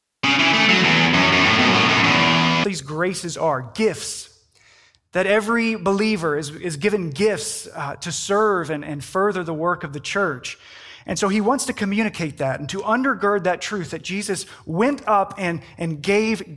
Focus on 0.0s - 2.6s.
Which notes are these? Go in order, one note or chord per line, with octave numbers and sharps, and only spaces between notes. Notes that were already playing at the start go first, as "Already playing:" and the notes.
C#3
E3
A3
F#3
E2
F#2
F#2
A2
B2
F#2
A2
F#2
E2